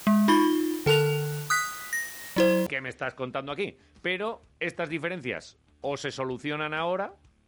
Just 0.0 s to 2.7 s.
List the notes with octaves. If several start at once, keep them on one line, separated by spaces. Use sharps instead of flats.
G#3
D#4 F4 B5 A6 G7
D3 A4 A5 F#6 F7
D#6 F#6 B6
A#6
F#3 E4 C5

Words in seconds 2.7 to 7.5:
¿qué me estás contando aquí? Pero estas diferencias o se solucionan ahora,